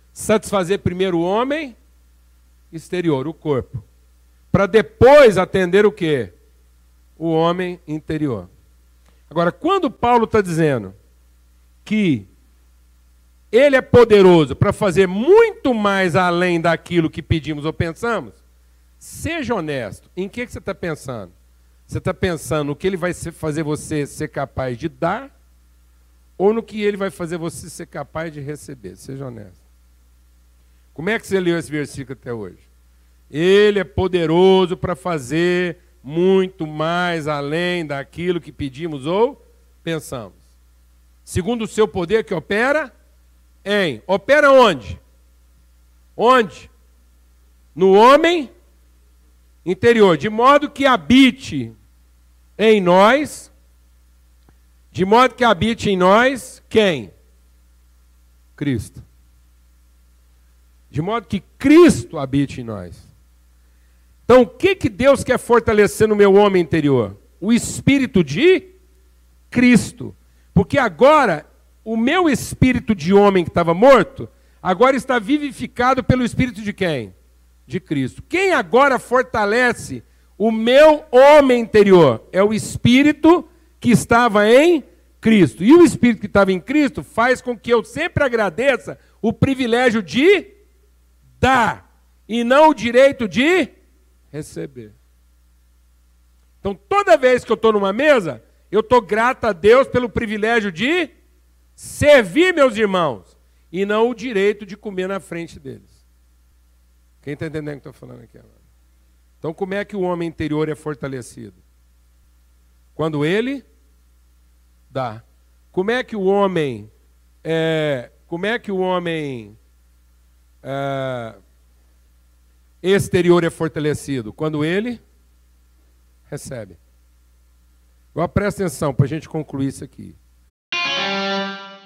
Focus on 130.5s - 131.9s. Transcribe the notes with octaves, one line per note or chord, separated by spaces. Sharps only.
F4
C#4
G3